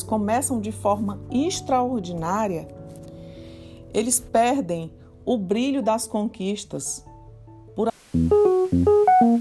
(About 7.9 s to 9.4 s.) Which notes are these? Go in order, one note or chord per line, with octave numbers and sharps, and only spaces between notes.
E2
G#4
F#4
F2
G#4
F#5
A#3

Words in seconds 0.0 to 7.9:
começam de forma extraordinária, eles perdem o brilho das conquistas por